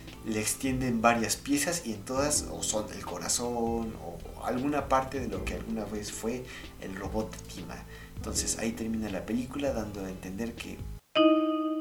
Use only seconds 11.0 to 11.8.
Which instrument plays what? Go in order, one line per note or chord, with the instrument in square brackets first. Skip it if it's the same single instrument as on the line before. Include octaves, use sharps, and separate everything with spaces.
[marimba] D#4 E4 D#5